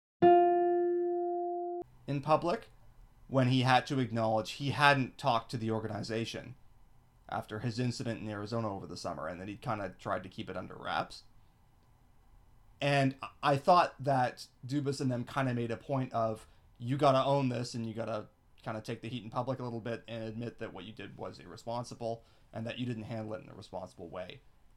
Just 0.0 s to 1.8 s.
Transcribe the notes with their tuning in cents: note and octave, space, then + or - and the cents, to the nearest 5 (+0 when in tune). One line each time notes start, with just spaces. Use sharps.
F4 +5